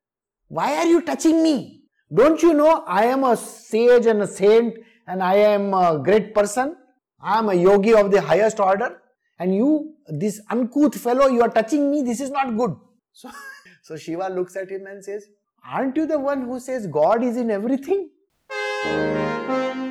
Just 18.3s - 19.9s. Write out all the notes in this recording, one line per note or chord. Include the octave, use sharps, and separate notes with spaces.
G#4 C5
D#2 D#3 G#3
F4 A#4
C4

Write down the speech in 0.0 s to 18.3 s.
Why are you touching me? Don't you know I am a sage and a saint and I am a great person? I am a yogi of the highest order and you, this uncouth fellow, you are touching me, this is not good. So, so Shiva looks at him and says, Aren't you the one who says God is in everything?